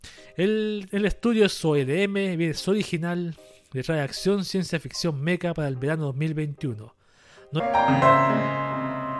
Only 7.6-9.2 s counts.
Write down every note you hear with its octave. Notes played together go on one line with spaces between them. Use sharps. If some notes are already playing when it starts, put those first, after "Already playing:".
Already playing: C3 A#3 C#5 F5
G5 A#5
C#3
C5 E5
G#3
C3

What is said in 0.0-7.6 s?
El, el estudio es OEDM, es original, trae acción, ciencia ficción mecha para el verano 2021. No